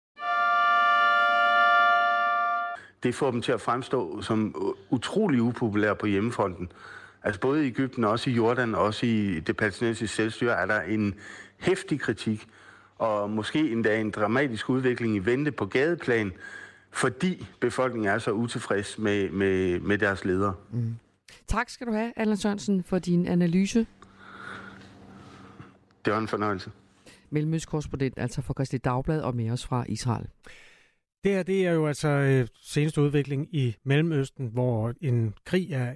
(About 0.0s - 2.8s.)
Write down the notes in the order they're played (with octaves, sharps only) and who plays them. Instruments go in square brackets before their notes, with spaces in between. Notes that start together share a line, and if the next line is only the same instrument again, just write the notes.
[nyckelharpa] D5 F5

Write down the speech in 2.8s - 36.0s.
det får dem til at fremstå som utrolig upopulære på hjemmefronten. Altså både i Ægypten, også i Jordan, også i det palæstinensiske selvstyre, er der en hæftig kritik, og måske endda en dramatisk udvikling i vente på gadeplan, fordi befolkningen er så utilfreds med, med, med deres ledere. Mm. Tak skal du have, Allan Sørensen, for din analyse. Det var en fornøjelse. Mellemøstkorrespondent, altså for Christi Dagblad og med os fra Israel. Det her det er jo altså øh, seneste udvikling i Mellemøsten, hvor en krig er